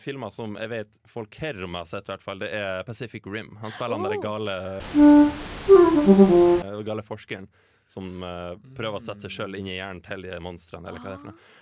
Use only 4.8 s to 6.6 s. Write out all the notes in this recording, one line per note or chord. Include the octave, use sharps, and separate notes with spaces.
D4
G4
F4
E4
D4
G3
G3
F3